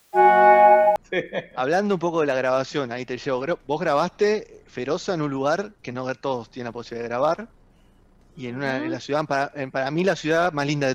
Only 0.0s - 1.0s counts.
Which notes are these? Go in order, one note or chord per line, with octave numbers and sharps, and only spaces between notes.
A#2 F#3 F#4 D#5 G#5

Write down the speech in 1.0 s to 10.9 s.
sí. Hablando un poco de la grabación, ahí te llevo. Vos grabaste Feroza en un lugar que no todos tienen la posibilidad de grabar, y en, una, en la ciudad, para, en, para, mí la ciudad más linda de